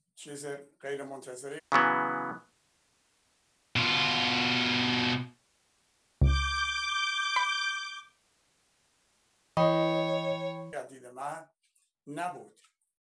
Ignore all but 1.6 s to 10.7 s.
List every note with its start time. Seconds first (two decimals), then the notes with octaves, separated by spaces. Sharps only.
1.72 C#3 E3 F#3 B3
3.76 B2 F4
6.22 C#2 D6 G6
7.36 B5
9.57 E3 C#5 D#5 G5 B5 C#6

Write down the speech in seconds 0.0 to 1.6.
چیز غیر منتظری